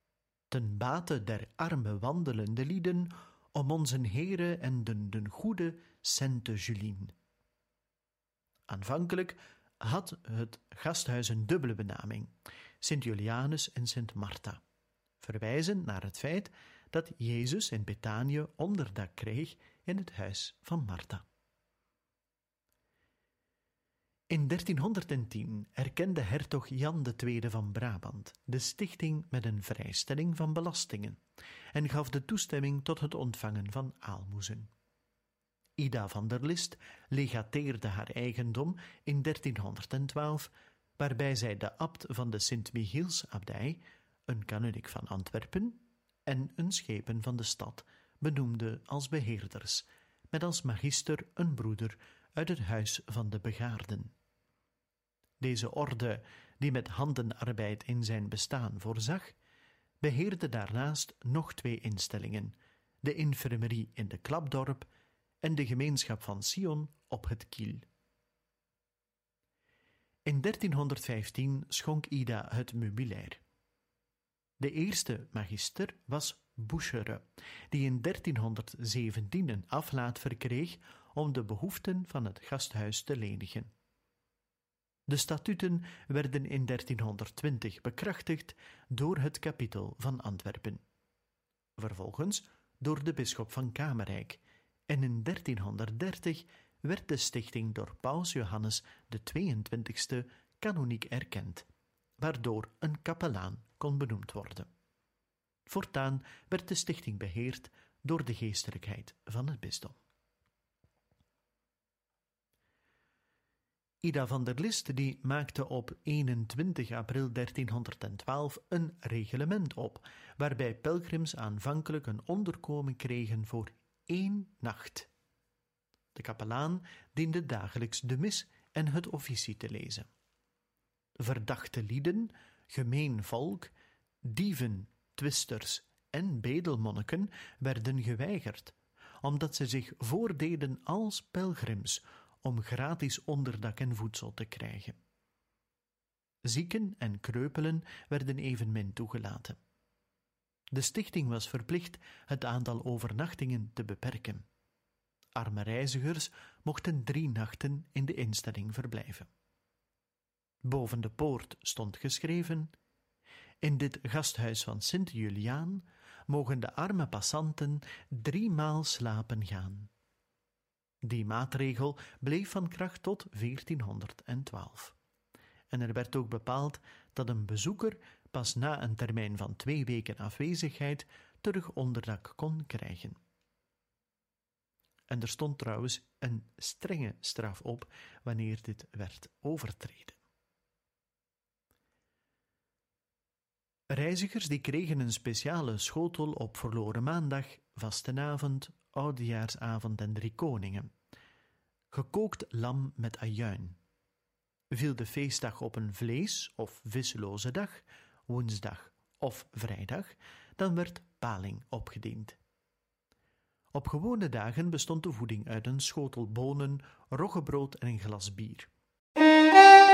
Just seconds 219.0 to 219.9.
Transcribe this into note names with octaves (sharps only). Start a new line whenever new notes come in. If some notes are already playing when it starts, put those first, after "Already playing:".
D#4
G4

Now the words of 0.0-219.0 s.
Ten bate der arme wandelende lieden, om onze Heere en den, den goede Sainte Julien. Aanvankelijk had het gasthuis een dubbele benaming: Sint Julianus en Sint Martha, verwijzend naar het feit dat Jezus in Betanië onderdak kreeg in het huis van Martha. In 1310 erkende hertog Jan II van Brabant de stichting met een vrijstelling van belastingen en gaf de toestemming tot het ontvangen van aalmoezen. Ida van der List legateerde haar eigendom in 1312, waarbij zij de abt van de Sint-Michielsabdij, een kanonik van Antwerpen en een schepen van de stad benoemde als beheerders, met als magister een broeder uit het huis van de begaarden. Deze orde, die met handenarbeid in zijn bestaan voorzag, beheerde daarnaast nog twee instellingen: de infirmerie in de Klapdorp en de gemeenschap van Sion op het Kiel. In 1315 schonk Ida het meubilair. De eerste magister was Bouchere, die in 1317 een aflaat verkreeg om de behoeften van het gasthuis te lenigen. De statuten werden in 1320 bekrachtigd door het kapitel van Antwerpen. Vervolgens door de bisschop van Kamerijk en in 1330 werd de stichting door Paus Johannes de 22e kanoniek erkend, waardoor een kapelaan kon benoemd worden. Voortaan werd de stichting beheerd door de geestelijkheid van het bisdom. Ida van der List die maakte op 21 april 1312 een reglement op, waarbij pelgrims aanvankelijk een onderkomen kregen voor één nacht. De kapelaan diende dagelijks de mis en het officie te lezen. Verdachte lieden, gemeen volk, dieven, twisters en bedelmonniken werden geweigerd, omdat ze zich voordeden als pelgrims om gratis onderdak en voedsel te krijgen. Zieken en kreupelen werden evenmin toegelaten. De stichting was verplicht het aantal overnachtingen te beperken. Arme reizigers mochten drie nachten in de instelling verblijven. Boven de poort stond geschreven: In dit gasthuis van Sint Juliaan mogen de arme passanten driemaal slapen gaan. Die maatregel bleef van kracht tot 1412. En er werd ook bepaald dat een bezoeker pas na een termijn van twee weken afwezigheid terug onderdak kon krijgen. En er stond trouwens een strenge straf op wanneer dit werd overtreden. Reizigers die kregen een speciale schotel op verloren maandag, vastenavond, oudejaarsavond en drie koningen. Gekookt lam met ajuin. Viel de feestdag op een vlees- of visloze dag, woensdag of vrijdag, dan werd paling opgediend. Op gewone dagen bestond de voeding uit een schotel bonen, roggebrood en een glas bier.